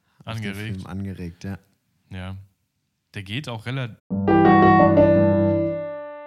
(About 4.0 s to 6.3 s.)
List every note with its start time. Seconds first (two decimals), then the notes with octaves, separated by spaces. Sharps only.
4.11 G2
4.28 E3 G4
4.45 G2 F#4
4.62 E3 F#4
4.79 G2 D4
4.97 E3 D4
5.15 G2
5.32 E3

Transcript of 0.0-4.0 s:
Angeregt. Angeregt, ja. Ja. Der geht auch relativ.